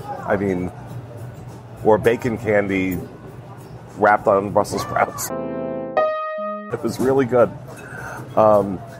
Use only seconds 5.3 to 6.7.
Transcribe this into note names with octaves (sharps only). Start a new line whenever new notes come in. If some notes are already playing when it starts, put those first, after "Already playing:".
Already playing: E2 C3 E3 A3 C4
D#5
G#3